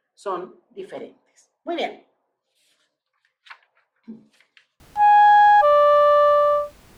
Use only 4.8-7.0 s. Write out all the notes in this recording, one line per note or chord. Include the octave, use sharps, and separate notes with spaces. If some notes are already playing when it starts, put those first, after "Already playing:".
G#5
D5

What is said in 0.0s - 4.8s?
son diferentes. Muy bien.